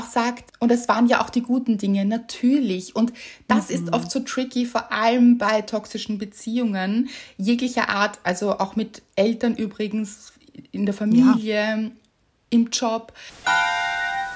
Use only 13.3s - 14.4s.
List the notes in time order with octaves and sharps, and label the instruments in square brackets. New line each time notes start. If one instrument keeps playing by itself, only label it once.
[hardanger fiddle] F5 [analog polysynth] G5 A#6 [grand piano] A5 B5 F6 [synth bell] F#6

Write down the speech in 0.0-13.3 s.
auch sagt, und es waren ja auch die guten Dinge, natürlich. Und das ist oft so tricky, vor allem bei toxischen Beziehungen jeglicher Art, also auch mit Eltern übrigens, in der Familie, im Job,